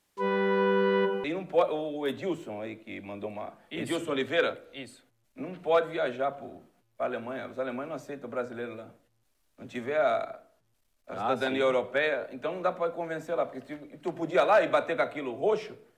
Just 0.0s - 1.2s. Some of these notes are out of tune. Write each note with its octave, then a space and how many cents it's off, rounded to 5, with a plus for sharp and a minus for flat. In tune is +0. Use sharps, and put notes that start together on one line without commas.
G3 -5 B4 +0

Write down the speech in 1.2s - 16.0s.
E não pode, o Edilson aí que mandou uma... Isso. Edilson Oliveira Isso. não pode viajar para a Alemanha. Os alemães não aceitam o brasileiro lá. Não tiver a, a cidadania sim. europeia, então não dá para convencer lá. Porque tu, tu podia lá e bater com aquilo roxo